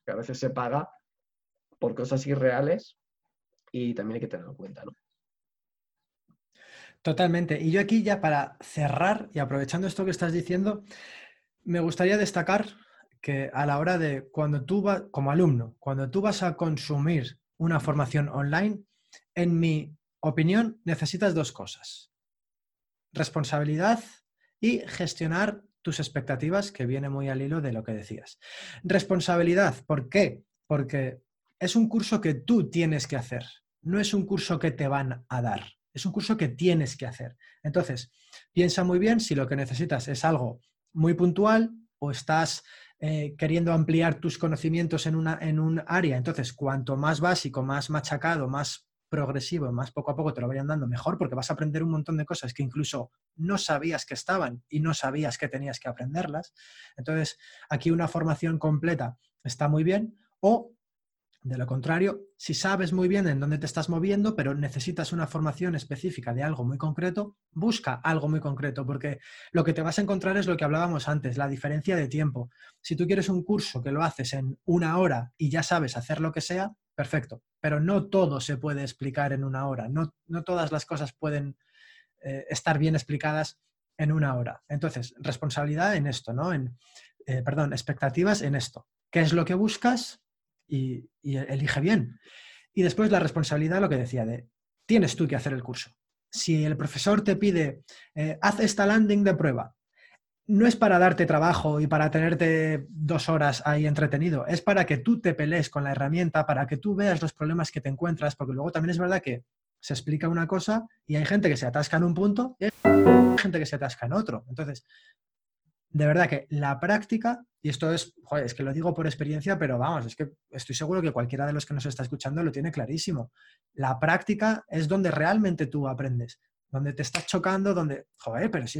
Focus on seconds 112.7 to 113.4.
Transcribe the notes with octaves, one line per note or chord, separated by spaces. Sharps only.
G2 E5
F#3 B3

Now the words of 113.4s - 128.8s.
gente que se atasca en otro. Entonces, de verdad que la práctica, y esto es, joder, es que lo digo por experiencia, pero vamos, es que estoy seguro que cualquiera de los que nos está escuchando lo tiene clarísimo. La práctica es donde realmente tú aprendes, donde te estás chocando, donde, joder, pero si